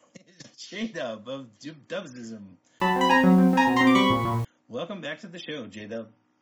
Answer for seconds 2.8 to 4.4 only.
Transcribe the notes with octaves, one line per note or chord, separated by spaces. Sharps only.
F#3 A5 B5
C4
B5
C4 G#5 A#5
F#3
C4
C4 G#5 A#5
B2
A#5 C6
C4
D6
G3 B5 C#6
A#2
A#2